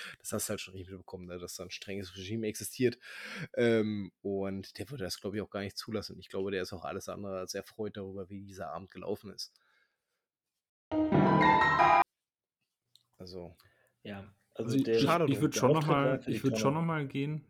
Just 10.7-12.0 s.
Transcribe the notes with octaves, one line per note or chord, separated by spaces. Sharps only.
D#4
D2 G3
D#3 D#4 B5
A5 B5 A#6 C7
C6 E6 A#6
E5 F5 G5 G#5 B5 D#6